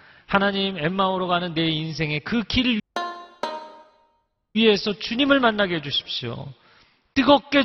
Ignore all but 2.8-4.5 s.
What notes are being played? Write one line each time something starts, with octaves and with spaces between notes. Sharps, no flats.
F4
D#4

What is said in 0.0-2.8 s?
하나님 엠마오로 가는 내 인생의 그 길을